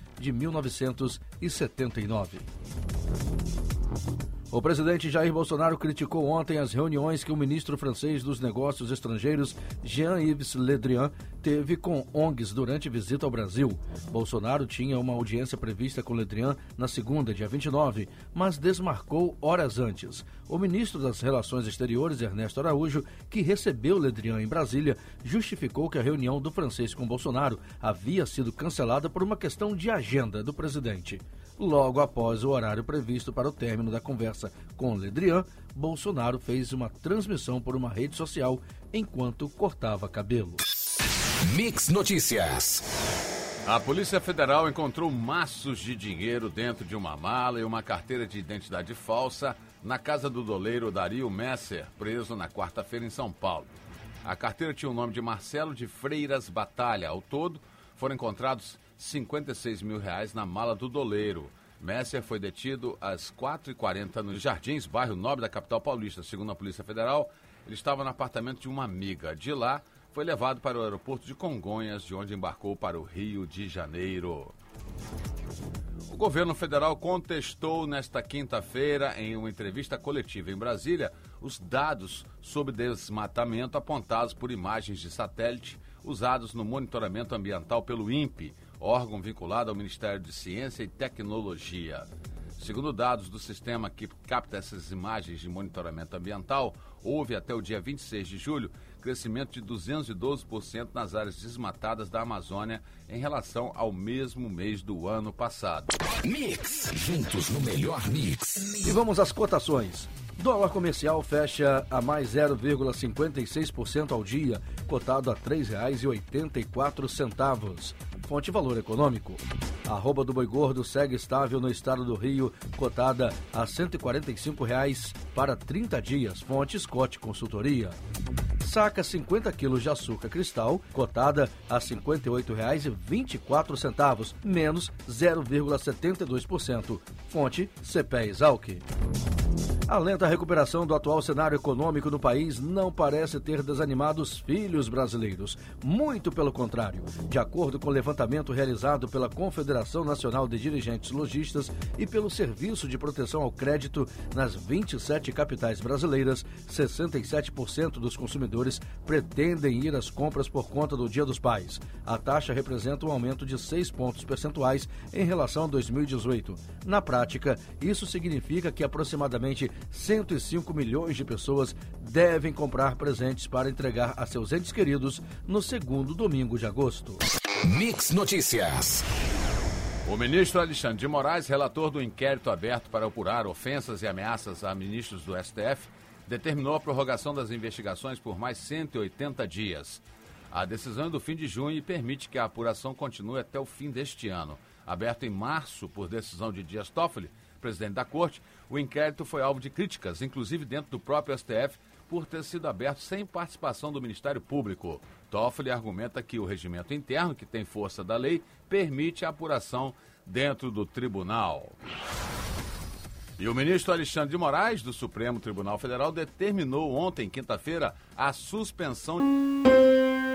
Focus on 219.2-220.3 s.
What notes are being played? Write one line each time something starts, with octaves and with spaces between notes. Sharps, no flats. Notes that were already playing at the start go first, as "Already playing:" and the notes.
Already playing: C#4
C4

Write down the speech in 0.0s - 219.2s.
de 1979. O presidente Jair Bolsonaro criticou ontem as reuniões que o ministro francês dos Negócios Estrangeiros, Jean-Yves Le Drian, teve com ONGs durante visita ao Brasil. Bolsonaro tinha uma audiência prevista com Le Drian na segunda, dia 29, mas desmarcou horas antes. O ministro das Relações Exteriores, Ernesto Araújo, que recebeu Le Drian em Brasília, justificou que a reunião do francês com Bolsonaro havia sido cancelada por uma questão de agenda do presidente. Logo após o horário previsto para o término da conversa com Ledrian, Bolsonaro fez uma transmissão por uma rede social enquanto cortava cabelo. Mix Notícias. A Polícia Federal encontrou maços de dinheiro dentro de uma mala e uma carteira de identidade falsa na casa do doleiro Dario Messer, preso na quarta-feira em São Paulo. A carteira tinha o nome de Marcelo de Freiras Batalha. Ao todo, foram encontrados 56 mil reais na mala do doleiro. Messer foi detido às 4h40 nos Jardins, bairro nobre da capital paulista. Segundo a Polícia Federal, ele estava no apartamento de uma amiga. De lá, foi levado para o aeroporto de Congonhas, de onde embarcou para o Rio de Janeiro. O governo federal contestou nesta quinta-feira, em uma entrevista coletiva em Brasília, os dados sobre desmatamento apontados por imagens de satélite usados no monitoramento ambiental pelo INPE, órgão vinculado ao Ministério de Ciência e Tecnologia. Segundo dados do sistema que capta essas imagens de monitoramento ambiental, houve até o dia 26 de julho crescimento de 212% nas áreas desmatadas da Amazônia em relação ao mesmo mês do ano passado. Mix, juntos no melhor mix. E vamos às cotações. Dólar comercial fecha a mais 0,56% ao dia, cotado a R$ 3,84. Fonte Valor Econômico. Arroba do boi gordo segue estável no estado do Rio, cotada a 145 reais para 30 dias. Fonte Scott Consultoria. Saca 50 quilos de açúcar cristal, cotada a R$ 58,24, menos 0,72%. Fonte CPE Exalc. A lenta recuperação do atual cenário econômico no país não parece ter desanimado os filhos brasileiros. Muito pelo contrário. De acordo com o levantamento realizado pela Confederação Nacional de Dirigentes Logistas e pelo Serviço de Proteção ao Crédito nas 27 capitais brasileiras, 67% dos consumidores pretendem ir às compras por conta do Dia dos Pais. A taxa representa um aumento de 6 pontos percentuais em relação a 2018. Na prática, isso significa que aproximadamente 105 milhões de pessoas devem comprar presentes para entregar a seus entes queridos no segundo domingo de agosto. Mix Notícias. O ministro Alexandre de Moraes, relator do inquérito aberto para apurar ofensas e ameaças a ministros do STF, determinou a prorrogação das investigações por mais 180 dias. A decisão é do fim de junho e permite que a apuração continue até o fim deste ano. Aberto em março por decisão de Dias Toffoli, presidente da corte, o inquérito foi alvo de críticas, inclusive dentro do próprio STF, por ter sido aberto sem participação do Ministério Público. Toffoli argumenta que o regimento interno, que tem força da lei, permite a apuração dentro do tribunal. E o ministro Alexandre de Moraes, do Supremo Tribunal Federal, determinou ontem, quinta-feira, a suspensão